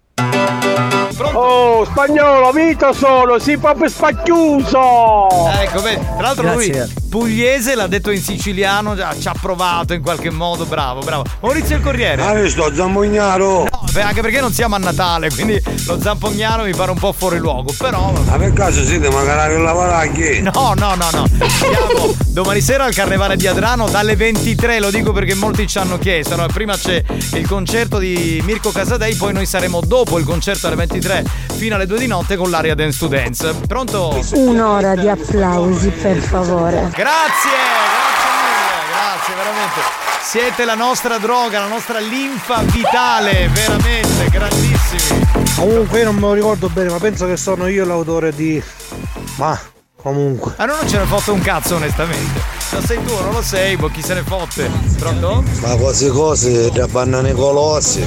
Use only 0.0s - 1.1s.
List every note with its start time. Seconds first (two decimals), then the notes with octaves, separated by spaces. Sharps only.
0.18 B2
0.32 G3 B3 D4
0.47 B2
0.62 G3 B3 D4
0.76 B2
0.91 G3 B3 D4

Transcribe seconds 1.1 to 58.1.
Pronto? Oh, spagnolo, vita solo, si proprio spacchiuso! Ecco, vedi, tra l'altro Grazie. lui pugliese l'ha detto in siciliano, già ci ha provato in qualche modo, bravo, bravo. Maurizio il Corriere. Ah, sto zammognaro! No, beh, anche perché non siamo a Natale, quindi lo zampognaro mi pare un po' fuori luogo, però... Ma per caso siete magari a lavorare anche? No, no, no, no. Siamo domani sera al Carnevale di Adrano dalle 23, lo dico perché molti ci hanno chiesto. no? Prima c'è il concerto di Mirko Casadei, poi noi saremo dopo il concerto alle 23 fino alle 2 di notte con l'aria Dance to Dance. Pronto? Un'ora di applausi, per favore. Grazie, grazie mille, grazie veramente. Siete la nostra droga, la nostra linfa vitale, veramente, grandissimi. Comunque io non me lo ricordo bene, ma penso che sono io l'autore di. Ma comunque. A noi non ce ne fotte un cazzo onestamente. Lo sei tu, non lo sei, boh, chi se ne fotte. Pronto? Ma quasi cose da banane colossi.